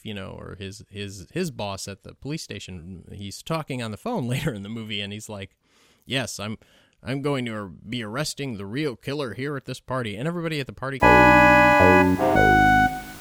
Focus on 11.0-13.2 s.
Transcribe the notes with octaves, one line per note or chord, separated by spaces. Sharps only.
B1 D4 G#5 B5
F#2
G#2 C3
G#1 F#5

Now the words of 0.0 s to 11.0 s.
you know or his his his boss at the police station. He's talking on the phone later in the movie and he's like yes, I'm I'm going to be arresting the real killer here at this party, and everybody at the party